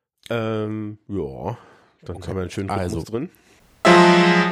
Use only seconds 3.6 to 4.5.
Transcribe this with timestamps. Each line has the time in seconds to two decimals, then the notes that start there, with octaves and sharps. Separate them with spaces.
3.85 F3 F#3 G#3 F4 G#4 E5